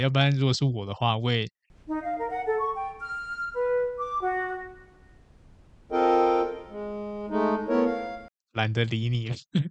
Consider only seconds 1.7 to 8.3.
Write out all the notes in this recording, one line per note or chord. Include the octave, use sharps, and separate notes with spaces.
D#4
F5
A#4
F#5
A4
C#6
G5
F6
B4
D6
F#4
C4 F4 A4 A#4 D#5 G5
G#3
G#3 A3 D#4
A3 B3 E4 A#4 C#5
F5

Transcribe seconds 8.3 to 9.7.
懒得理你了，